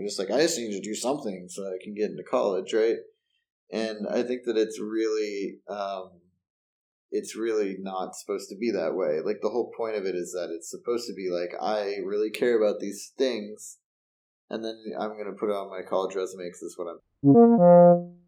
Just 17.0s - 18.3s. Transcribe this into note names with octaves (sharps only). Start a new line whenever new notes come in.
C#3
A#3
A#3
F3